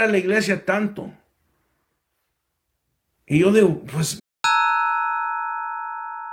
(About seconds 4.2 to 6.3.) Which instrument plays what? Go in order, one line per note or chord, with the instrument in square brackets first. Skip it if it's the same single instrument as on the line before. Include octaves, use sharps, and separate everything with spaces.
[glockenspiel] A5 A#5 E6 F#6 G#6 D#7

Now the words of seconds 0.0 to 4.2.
a la iglesia tanto. Y yo digo, pues